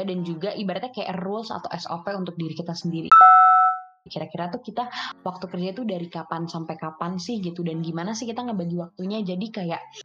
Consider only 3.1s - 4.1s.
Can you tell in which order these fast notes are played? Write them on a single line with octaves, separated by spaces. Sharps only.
E6 F#6 F#5